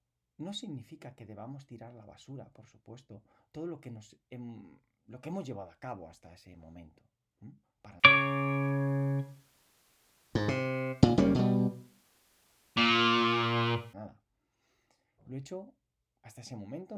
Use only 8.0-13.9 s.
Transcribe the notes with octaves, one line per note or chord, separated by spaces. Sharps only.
C#3 C#5 C#6 D6
G#2
C3
A#2
F#1 G3 A#3 C#4
B2 G3
A#2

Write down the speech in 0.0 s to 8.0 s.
no significa que debamos tirar la basura, por supuesto, todo lo que, nos, lo que hemos llevado a cabo hasta ese momento. Para